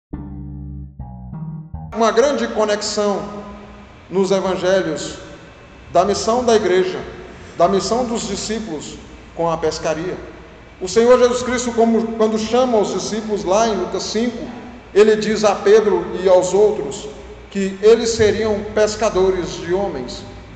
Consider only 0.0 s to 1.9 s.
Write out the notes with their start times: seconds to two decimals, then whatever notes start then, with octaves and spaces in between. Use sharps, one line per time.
0.13 C#2 G3 D4
0.99 B1
1.32 D#3 F3 G3
1.73 D#2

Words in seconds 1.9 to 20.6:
uma grande conexão nos evangelhos da missão da igreja, da missão dos discípulos com a pescaria. O Senhor Jesus Cristo, como, quando chama os discípulos lá em Lucas 5, ele diz a Pedro e aos outros que eles seriam pescadores de homens,